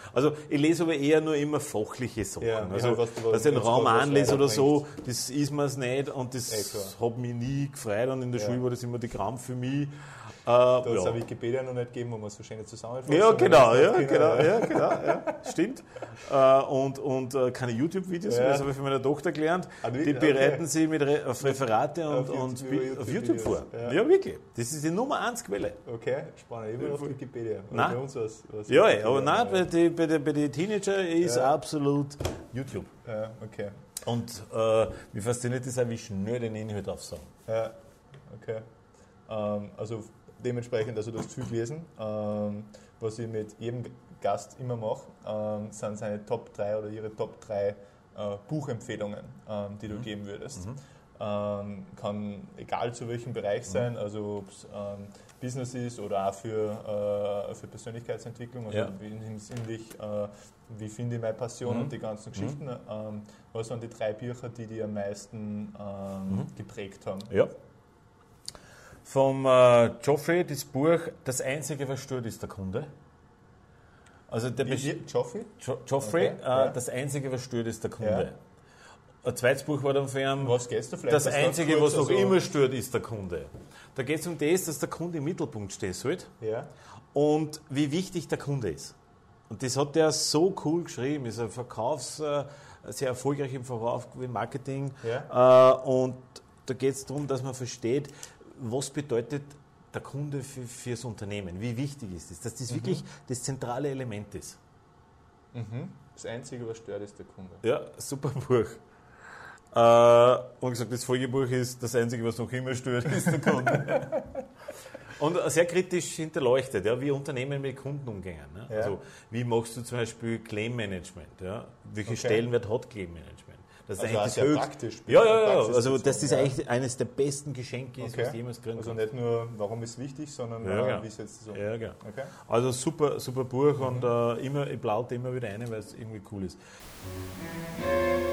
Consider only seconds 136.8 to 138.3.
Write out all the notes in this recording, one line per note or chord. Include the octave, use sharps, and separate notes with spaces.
F#2
E3
E2 F4 C5 C#5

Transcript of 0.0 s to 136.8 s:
Also ich lese aber eher nur immer fachliche Sachen. Ja, also, ja, dass ich einen Raum anlese oder so, das ist mir es nicht und das hat mich nie gefreut und in der Schule war das immer die Kram für mich. Äh, da ja. es auch Wikipedia noch nicht gegeben, wo man so schöne zusammenfassen Ja, genau, ja, genau, ja, genau, ja, stimmt. Äh, und und äh, keine YouTube-Videos, ja. das habe ich für meine Tochter gelernt. Ah, die bereiten okay. sie mit Re auf Referate und, auf und YouTube, auf YouTube vor. Ja. ja. wirklich. Das ist die Nummer 1 Quelle. Okay, spannend. Immer auf Wikipedia. Nein. Bei uns was, was ja, Wikipedia aber nein, bei den bei die, bei die Teenager ist absolut YouTube. Ja, okay. Und äh, mich fasziniert das auch, wie schnell den Inhalt aufsagen. Ja, okay. Ähm, also dementsprechend, also du hast viel gelesen. Ähm, was ich mit jedem Gast immer mache, ähm, sind seine Top 3 oder ihre Top 3 äh, Buchempfehlungen, ähm, die du mhm. geben würdest. Mhm. Ähm, kann egal zu welchem Bereich mhm. sein, also ob es ähm, Business ist oder auch für, äh, für Persönlichkeitsentwicklung, also ja. hinsichtlich, äh, wie finde ich meine Passion mhm. und die ganzen mhm. Geschichten. Ähm, was waren die drei Bücher, die dich am meisten mhm. geprägt haben? Ja. Vom äh, Joffrey, das Buch Das Einzige, was stört, ist der Kunde. Also der Wie, Joffrey? Jo Joffrey, okay, äh, ja. das Einzige, was stört, ist der Kunde. Ja. Ein zweites Buch war dann von ihm, was geht's da vielleicht? das Einzige, was noch also immer stört, ist der Kunde. Da geht es um das, dass der Kunde im Mittelpunkt stehen sollte ja. und wie wichtig der Kunde ist. Und das hat er so cool geschrieben, ist ein Verkaufs, äh, sehr erfolgreich im Verkauf, im Marketing. Ja. Äh, und da geht es darum, dass man versteht, was bedeutet der Kunde für, fürs Unternehmen, wie wichtig ist es, dass das mhm. wirklich das zentrale Element ist. Mhm. Das Einzige, was stört, ist der Kunde. Ja, super Buch. Äh, und gesagt, das Folgebuch ist das Einzige, was noch immer stört, ist der Kunde. und sehr kritisch hinterleuchtet, ja, wie Unternehmen mit Kunden umgehen. Ne? Ja. Also, wie machst du zum Beispiel Claim Management? Ja? Welche okay. Stellenwert hat Claim Management? Das ist also eigentlich das höchst, praktisch. Ja, ja, ja. Also das ist eigentlich eines der besten Geschenke, okay. was jemals kriegen Also nicht nur, warum ist es wichtig, sondern ja, ja. wie setzt es um. Ja, genau. Okay. Also super, super Buch mhm. und äh, immer, ich plaute immer wieder ein, weil es irgendwie cool ist.